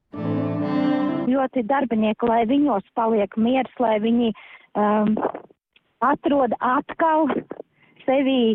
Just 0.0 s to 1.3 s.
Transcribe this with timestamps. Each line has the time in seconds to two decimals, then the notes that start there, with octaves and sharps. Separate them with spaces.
0.12 A2 E3 A3 D4
0.25 C4
0.38 D4
0.60 D3 G3 C4
1.09 E4